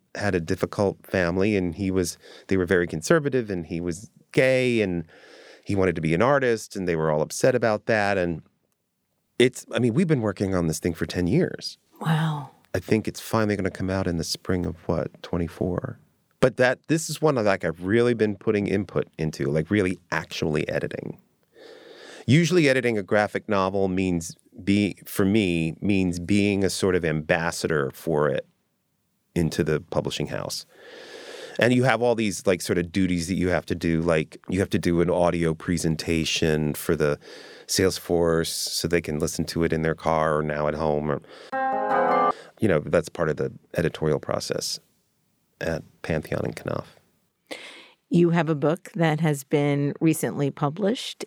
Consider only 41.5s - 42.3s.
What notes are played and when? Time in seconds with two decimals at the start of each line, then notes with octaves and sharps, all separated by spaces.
41.52 C4
41.72 G#3
41.89 F3 B3 C4
42.08 D5 C6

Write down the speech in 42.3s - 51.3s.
you know that's part of the editorial process at Pantheon and Knopf. You have a book that has been recently published.